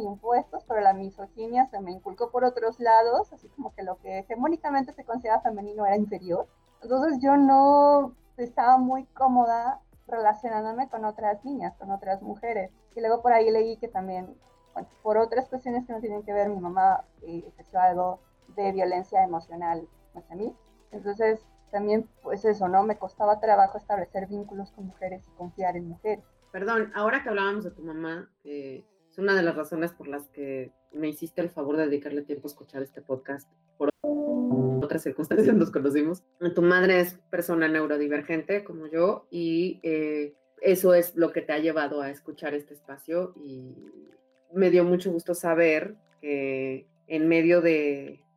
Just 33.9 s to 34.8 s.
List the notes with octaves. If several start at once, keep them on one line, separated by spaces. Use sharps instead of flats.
D4
B3
C3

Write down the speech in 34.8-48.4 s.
otras circunstancias nos conocimos. Tu madre es persona neurodivergente como yo y eh, eso es lo que te ha llevado a escuchar este espacio y me dio mucho gusto saber que en medio de,